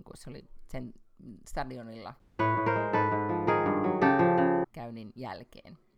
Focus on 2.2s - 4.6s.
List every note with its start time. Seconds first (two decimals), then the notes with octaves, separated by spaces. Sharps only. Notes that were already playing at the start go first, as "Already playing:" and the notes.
2.39 A2 B4 C#5
2.57 A2
2.66 A#4 C5
2.76 G#3
2.93 G#2 A4 B4
3.12 G#2
3.29 F3
3.47 D#3 G#4 A#4
3.66 G2
3.84 F#3
4.02 C#3 G4 A4
4.19 F3
4.38 C#3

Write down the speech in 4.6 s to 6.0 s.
käynnin jälkeen.